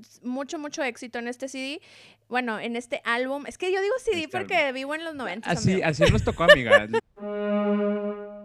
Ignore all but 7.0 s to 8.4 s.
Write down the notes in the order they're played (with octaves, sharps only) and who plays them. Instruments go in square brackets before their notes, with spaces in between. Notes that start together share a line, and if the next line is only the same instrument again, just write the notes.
[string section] G#3